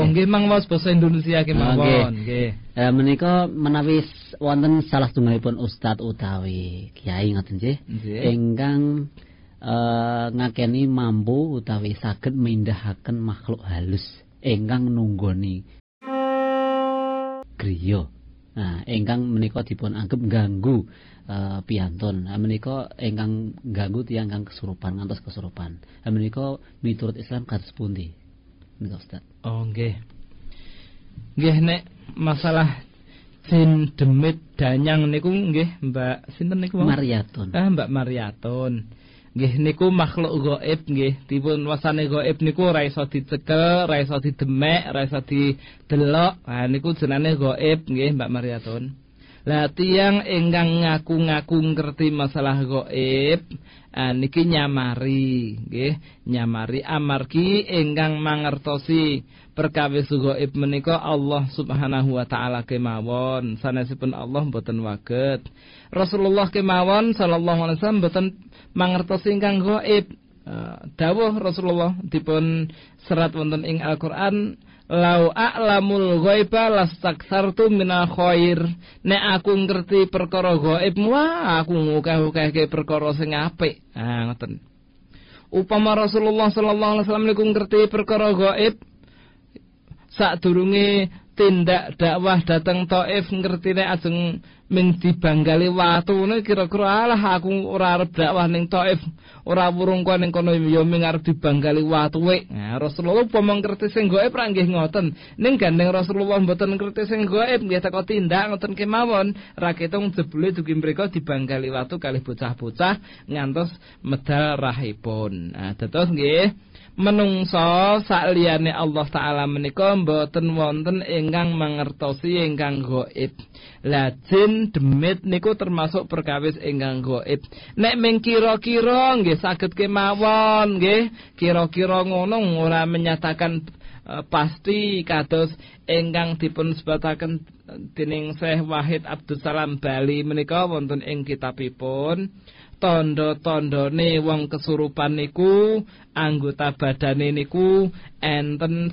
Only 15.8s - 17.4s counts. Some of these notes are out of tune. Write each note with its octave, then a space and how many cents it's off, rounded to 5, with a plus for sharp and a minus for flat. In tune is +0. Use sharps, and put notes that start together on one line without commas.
C4 +25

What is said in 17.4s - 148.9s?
griya. Nah, ingkang menika dipun anggap ganggu uh, piantun. Nah, menika ingkang ganggu tiyang kang kesurupan ngantos kesurupan. Nah, menika miturut Islam kados pundi? Menika Ustaz. Oh, nggih. Nggih nek masalah jin demit danyang niku nggih Mbak sinten niku? Mariatun. Ah, Mbak Mariatun. Nggih niku makhluk gaib nggih dipun wasane gaib niku ora iso dicekel, ora iso didemek, ora iso didelok. Nah niku jenenge gaib nggih Mbak Mariatun. Lah tiyang ingkang ngaku-ngaku ngerti masalah gaib ah, niki nyamari nggih nyamari. Amargi ingkang mangertosi perkawis gaib menika Allah Subhanahu wa taala kemawon. Sanesipun Allah mboten waget. Rasulullah kemawon sallallahu alaihi wasallam mboten mangertosi ingkang gaib uh, dawuh Rasulullah dipun serat wonten ing Al-Qur'an lau a'lamul ghaiba lastakthartu minal khair. Nek aku ngerti perkara gaib wah aku ngukeh-ukehke perkara sing apik. Ah ngoten. Upama Rasulullah sallallahu alaihi wasallam niku ngerti perkara gaib sadurunge tindak dakwah datang Taif ngertine ajeng ming dibanggali watune kira-kira alah aku ora arep dakwah ning Taif ora wurung kok ning kono ya ming arep dibanggali watuwe nah Rasulullah umpama ngerti sing gaib ra nggih ngoten. Ning gandeng Rasulullah mboten ngerti sing gaib nggih teko tindak ngoten kemawon. Ra ketung jebule dugi mriku dibanggali watu kalih bocah-bocah ngantos medal rahipun. Nah dados nggih menungso sakliyane Allah taala menika mboten wonten ingkang mangertosi ingkang gaib. Lah jin demit niku termasuk perkawis ingkang gaib. Nek ming kira-kira nggih saged kemawon nggih, kira-kira ngono ora menyatakan uh, pasti kados ingkang dipun sebataken dening Syekh Wahid Abdul Salam Bali menika wonten ing kitabipun tondo-tondone wong kesurupan niku anggota badane niku enten